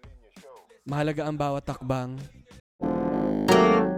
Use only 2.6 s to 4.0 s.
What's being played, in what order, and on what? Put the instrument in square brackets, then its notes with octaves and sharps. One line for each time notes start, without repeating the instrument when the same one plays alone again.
[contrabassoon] E1 [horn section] D3 F3
[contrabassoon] G#1
[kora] F#3 G4 [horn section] A3 [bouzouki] A#3 A#4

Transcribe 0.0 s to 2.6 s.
mahalaga ang bawat takbang,